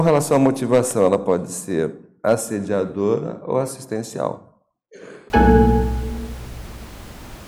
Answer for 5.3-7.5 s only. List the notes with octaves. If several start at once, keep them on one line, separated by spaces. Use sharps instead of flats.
B1 A2 A#3 A4 G#5 F#6